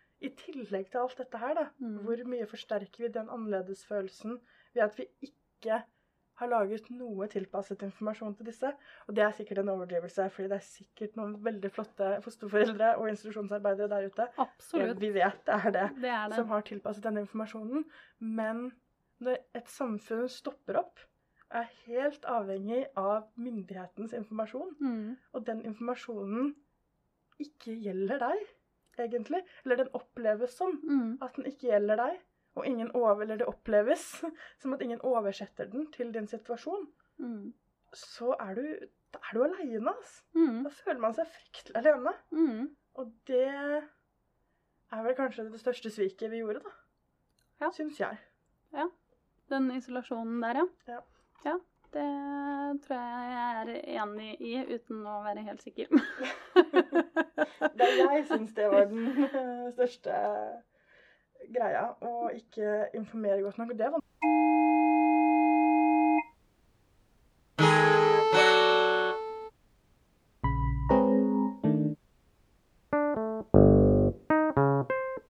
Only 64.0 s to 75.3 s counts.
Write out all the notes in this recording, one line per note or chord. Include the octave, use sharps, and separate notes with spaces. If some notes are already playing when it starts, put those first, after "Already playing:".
D#4 F5 G#5
D#3 G#3 G#4 A4
F#3 F#4 D5
A#1 C#3 B5
G#3 C4 G#4 B4 C#5 A#5
D#3 A3 D4
D4
A3
G1
D#4
C#3
C5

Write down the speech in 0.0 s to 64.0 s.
i tillegg til alt dette her, da? Mm. Hvor mye forsterker vi den annerledesfølelsen ved at vi ikke har laget noe tilpasset informasjon til disse? Og det er sikkert en overdrivelse, fordi det er sikkert noen veldig flotte fosterforeldre og institusjonsarbeidere der ute. Ja, Absolutt. vi vet det er det. Det er det. Som har tilpasset denne informasjonen. Men når et samfunn stopper opp, er helt avhengig av myndighetens informasjon, Mm. og den informasjonen ikke gjelder deg, egentlig, eller den oppleves som Mm. at den ikke gjelder deg, og ingen over, eller det oppleves som at ingen oversetter den til din situasjon, Mm. så er du, da er du aleine, altså. Mm. Da føler man seg fryktelig alene. Mm. Og det er vel kanskje det største sviket vi gjorde, da. Ja. Syns jeg. Den isolasjonen der, ja. Ja. Ja, Det tror jeg jeg er enig i, uten å være helt sikker. Det jeg syns det var den eh, største greia. Å ikke informere godt nok. Det,